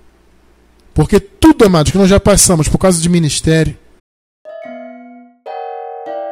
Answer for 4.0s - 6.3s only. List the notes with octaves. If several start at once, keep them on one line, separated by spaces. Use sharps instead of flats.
D#5 E5
B3 F5 C#7
A#4 C#5 D#5 F#5 G5 A#5
E4 D5 E5 F5 G5 A#5